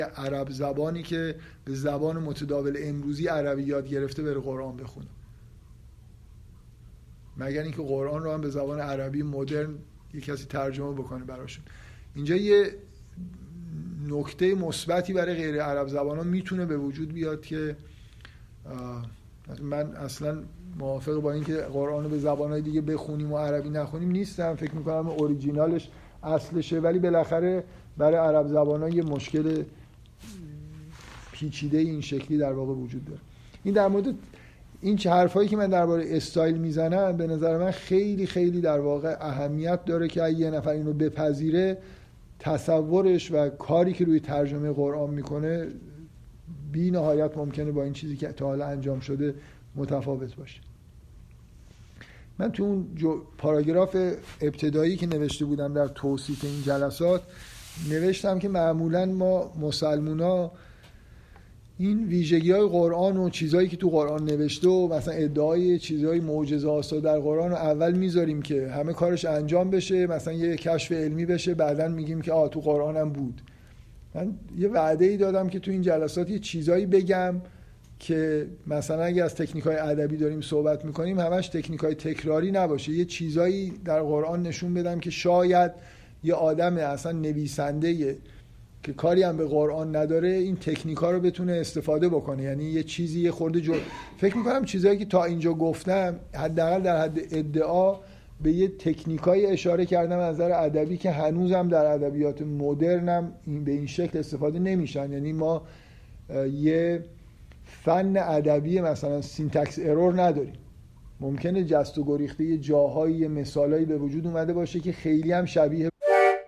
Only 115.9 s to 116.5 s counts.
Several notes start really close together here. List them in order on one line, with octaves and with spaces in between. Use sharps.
D5 A#4 G4 F#5